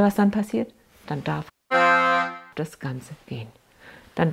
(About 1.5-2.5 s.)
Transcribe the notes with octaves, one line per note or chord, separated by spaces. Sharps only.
F3 C4